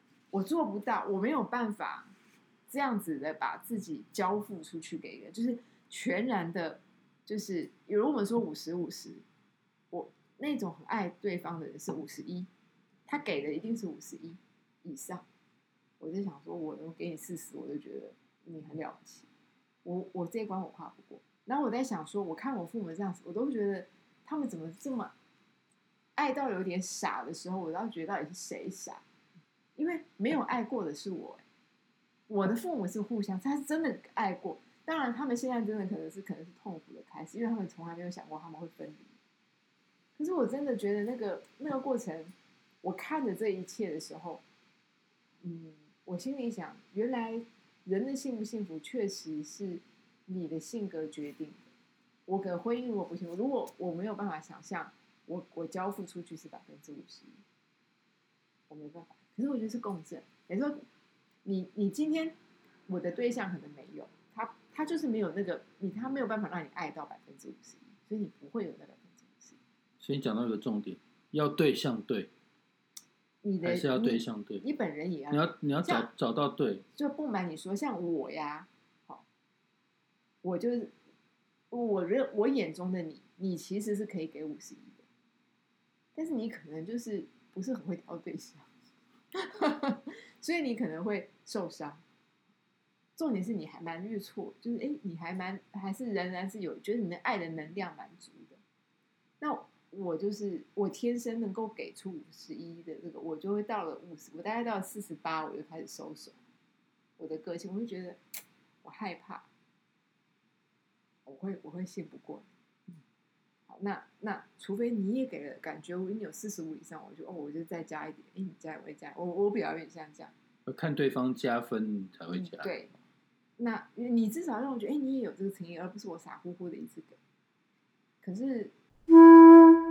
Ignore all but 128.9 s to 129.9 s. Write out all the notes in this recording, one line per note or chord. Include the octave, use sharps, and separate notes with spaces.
E4